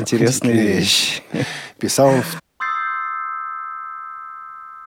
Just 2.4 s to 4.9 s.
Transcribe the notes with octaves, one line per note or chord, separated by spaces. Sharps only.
C6 D#6 E6 G6 A6 C7